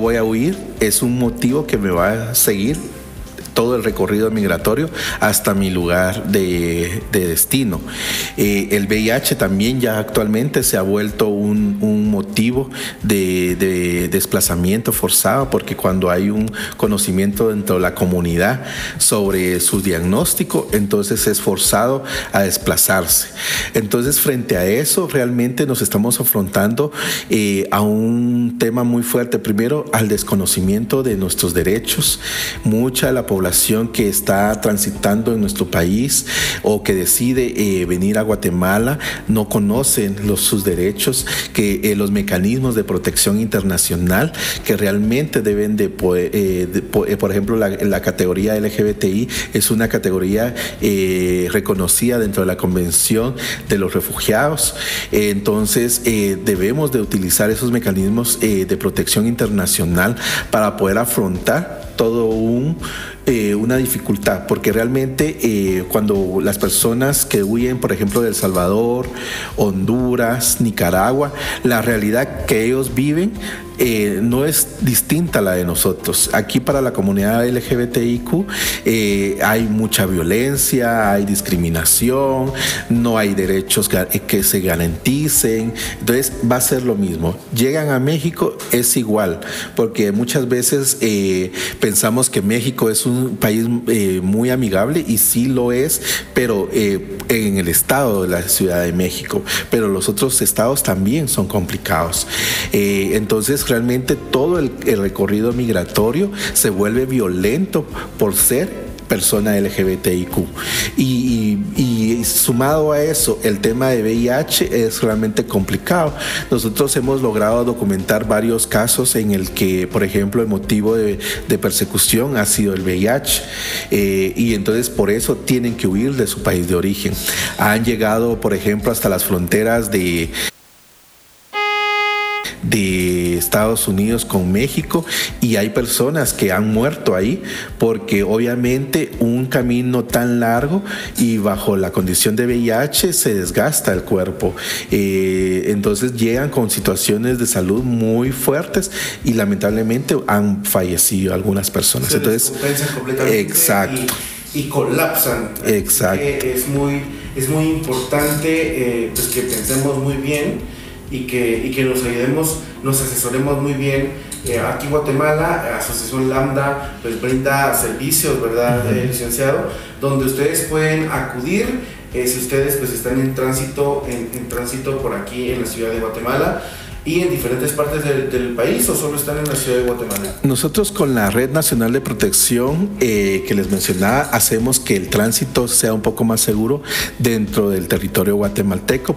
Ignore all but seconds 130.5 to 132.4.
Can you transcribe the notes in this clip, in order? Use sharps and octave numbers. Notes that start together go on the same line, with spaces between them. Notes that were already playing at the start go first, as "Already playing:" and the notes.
G#4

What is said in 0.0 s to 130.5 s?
voy a huir, es un motivo que me va a seguir todo el recorrido migratorio hasta mi lugar de, destino. Eh, el VIH también ya actualmente se ha vuelto un, motivo de, desplazamiento forzado porque cuando hay un conocimiento dentro de la comunidad sobre su diagnóstico, entonces es forzado a desplazarse. Entonces frente a eso realmente nos estamos afrontando eh, a un tema muy fuerte. Primero al desconocimiento de nuestros derechos. Mucha de la población que está transitando en nuestro país o que decide eh, venir a Guatemala no conocen los, sus derechos, que eh, los mecanismos de protección internacional que realmente deben de, eh, por ejemplo, la, la, categoría LGBTI es una categoría reconocida dentro de la Convención de los Refugiados. entonces, debemos de utilizar esos mecanismos de protección internacional para poder afrontar todo un eh, una dificultad, porque realmente eh, cuando las personas que huyen, por ejemplo, de El Salvador, Honduras, Nicaragua, la realidad que ellos viven eh, no es distinta a la de nosotros. Aquí para la comunidad LGBTIQ hay mucha violencia, hay discriminación, no hay derechos que se garanticen, entonces va a ser lo mismo. Llegan a México, es igual, porque muchas veces pensamos que México es un país eh, muy amigable y sí lo es, pero eh, en el estado de la Ciudad de México, pero los otros estados también son complicados. Eh, entonces realmente todo el recorrido migratorio se vuelve violento por ser persona LGBTIQ. Y, y, sumado a eso, el tema de VIH es realmente complicado. Nosotros hemos logrado documentar varios casos en el que, por ejemplo, el motivo de, persecución ha sido el VIH. Eh, y entonces por eso tienen que huir de su país de origen. Han llegado, por ejemplo, hasta las fronteras de,